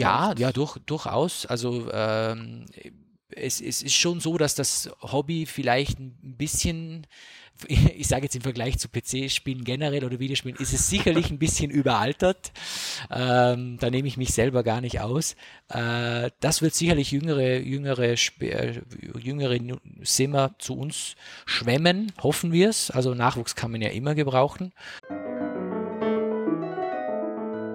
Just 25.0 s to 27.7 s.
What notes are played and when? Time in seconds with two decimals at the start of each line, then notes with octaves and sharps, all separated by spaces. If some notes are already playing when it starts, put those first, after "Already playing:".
25.03 C5
25.10 G2 D#5
25.25 B3
25.36 G2 B4 C5
25.55 F#3
25.71 A3
25.86 A3
25.92 D#5
26.00 A3 C5
26.16 A3
26.31 B4
26.47 E3
26.61 F#4 E5
26.71 F#5
26.76 F#4
26.82 E5
26.92 C4 D#5
27.08 A3
27.22 E4
27.37 A3
27.53 A2 B4